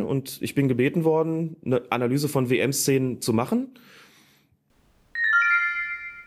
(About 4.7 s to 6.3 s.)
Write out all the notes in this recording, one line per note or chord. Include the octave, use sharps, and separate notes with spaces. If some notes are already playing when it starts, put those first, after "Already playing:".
A#6
A6
F6
D7
C7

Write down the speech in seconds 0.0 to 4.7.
Und ich bin gebeten worden, eine Analyse von WM-Szenen zu machen.